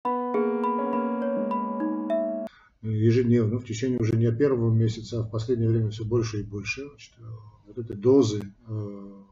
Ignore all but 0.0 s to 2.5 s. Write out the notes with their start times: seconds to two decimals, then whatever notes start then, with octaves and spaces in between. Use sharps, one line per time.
0.05 B3 B5
0.34 A#3 G#4
0.64 B5
0.79 C#4
0.86 B3
0.93 A#3 B5
1.22 C#5
1.37 G#3
1.51 B5
1.80 D#4
2.10 E5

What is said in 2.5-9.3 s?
ежедневно, в течение уже не первого месяца, а в последнее время все больше и больше, значит, вот этой дозы э,